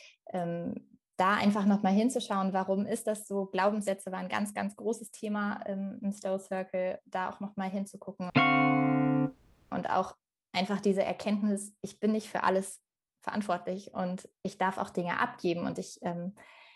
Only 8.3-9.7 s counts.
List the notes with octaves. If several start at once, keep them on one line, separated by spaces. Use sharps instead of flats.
D3 C4 F5 F#5 C#6